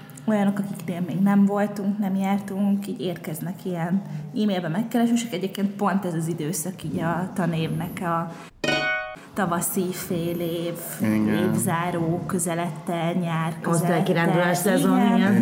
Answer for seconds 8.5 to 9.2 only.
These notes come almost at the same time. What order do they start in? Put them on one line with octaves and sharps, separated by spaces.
D#5 F#5 C#6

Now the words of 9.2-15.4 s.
tavaszi fél év, igen. évzáró közelettel, nyár közelettel. szezon, igen.